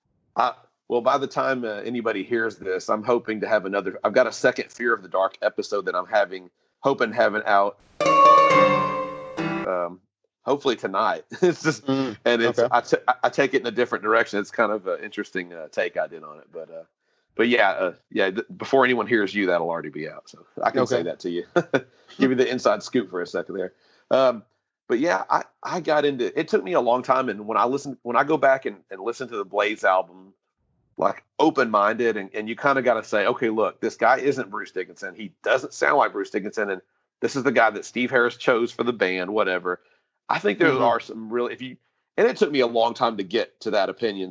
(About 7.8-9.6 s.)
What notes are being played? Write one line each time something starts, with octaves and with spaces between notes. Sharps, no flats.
D5
C#5
D5
C#5
F#2 D3 G3 C5
A2 E3 G3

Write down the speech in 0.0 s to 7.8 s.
I, well, by the time uh, anybody hears this, I'm hoping to have another. I've got a second Fear of the Dark episode that I'm having, hoping having out.